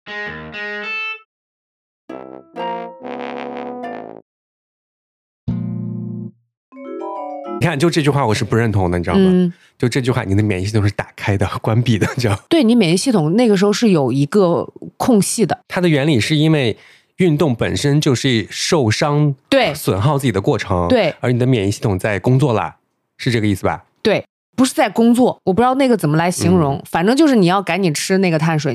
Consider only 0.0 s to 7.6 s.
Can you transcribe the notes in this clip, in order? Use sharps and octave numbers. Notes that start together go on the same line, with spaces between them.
G#3
D#2
G#3
A4
C2 E4
F3 A#3 E4 C5 A#5
C#2 B3
A1 D5 F5
A#2 F3 G#3
C4 C#5
E4 F#4 G#4
D5 D#5 G5 A#5 B5
D4 C#5 D5 F#5
C#5 F5
G#3 B3 D#4 F4 F5 E6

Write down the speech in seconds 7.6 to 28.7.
看，就这句话我是不认同的，你知道吗？嗯，就这句话，你的免疫系统是打开的、关闭的，你知道吗？对你免疫系统那个时候是有一个空隙的。它的原理是因为运动本身就是受伤、对损耗自己的过程，对而你的免疫系统在工作啦，是这个意思吧？对，不是在工作，我不知道那个怎么来形容，嗯反正就是你要赶紧吃那个碳水。